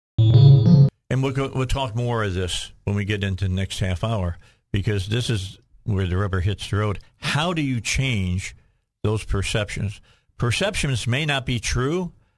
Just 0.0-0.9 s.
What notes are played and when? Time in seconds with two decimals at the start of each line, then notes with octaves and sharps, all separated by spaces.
0.18 A2
0.34 A2 C#3
0.66 C#3 F3